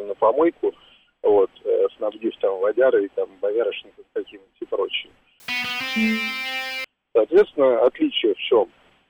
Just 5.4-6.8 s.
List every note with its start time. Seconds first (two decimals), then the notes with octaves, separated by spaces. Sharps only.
5.49 B3
5.65 B3
5.81 C4
5.97 A3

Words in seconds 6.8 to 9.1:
Соответственно, отличие в чем